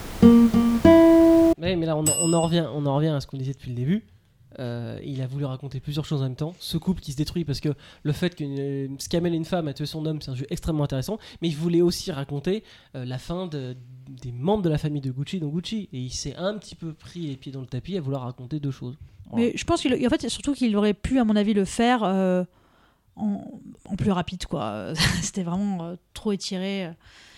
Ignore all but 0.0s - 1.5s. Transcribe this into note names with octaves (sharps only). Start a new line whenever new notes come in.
A#3
A#3
E4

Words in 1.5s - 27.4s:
Ouais, mais là, on en revient, on en revient à ce qu'on disait depuis le début. Euh, il a voulu raconter plusieurs choses en même temps. Ce couple qui se détruit parce que le fait que ce qui amène une femme à tuer son homme, c'est un jeu extrêmement intéressant. Mais il voulait aussi raconter euh, la fin de- des membres de la famille de Gucci dans Gucci. Et il s'est un petit peu pris les pieds dans le tapis à vouloir raconter deux choses. Voilà. Mais je pense qu'il en fait surtout qu'il aurait pu à mon avis le faire euh, en, en plus rapide quoi. C'était vraiment euh, trop étiré.